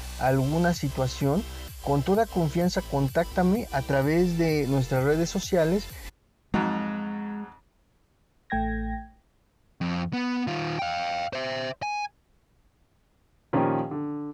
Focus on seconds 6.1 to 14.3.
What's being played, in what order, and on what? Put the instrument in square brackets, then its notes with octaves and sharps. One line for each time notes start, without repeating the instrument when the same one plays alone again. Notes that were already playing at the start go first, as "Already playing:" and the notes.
[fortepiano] F2 G#2 F#3 [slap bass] G#3
[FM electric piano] A1 A3 G5 G#6 A#6
[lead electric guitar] F2
B3
D#3 F4
F5 G5
C5 E5
G#5
[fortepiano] A#2 D#3 F3 C#4 G4
D3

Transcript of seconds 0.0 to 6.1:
alguna situación, con toda confianza contáctame a través de nuestras redes sociales.